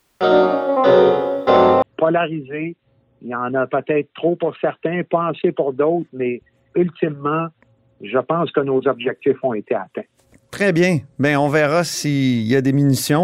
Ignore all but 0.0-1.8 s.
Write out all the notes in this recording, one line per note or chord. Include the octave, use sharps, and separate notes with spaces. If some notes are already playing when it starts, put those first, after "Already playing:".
F#3 A#3 D#4
D4
C#4
C#4
C#4
C4
F2 C#3 F#3 B3 C#4
G2 D#3 F#3 A3 C4 D4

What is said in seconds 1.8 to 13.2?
polarisé. Il y en a peut-être trop pour certains, pas assez pour d'autres, mais ultimement, je pense que nos objectifs ont été atteints. Très bien. Ben, on verra s'il y a des munitions.